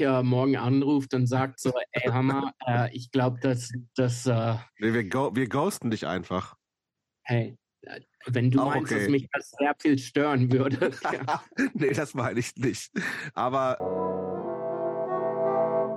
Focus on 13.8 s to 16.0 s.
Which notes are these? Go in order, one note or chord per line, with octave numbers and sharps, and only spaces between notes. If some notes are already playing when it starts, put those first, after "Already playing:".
Already playing: F#2 D3 F#3 B3
E4
C3 E3 A3 F4
F4
C3 E3 A3 F#4
G4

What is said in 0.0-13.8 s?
äh, morgen anruft und sagt so, ey Hammer, äh, ich glaube, dass das. Äh, nee, wir, go wir ghosten dich einfach. Hey, wenn du Auch meinst, okay. dass mich das sehr viel stören würde. ja. nee, das meine ich nicht. Aber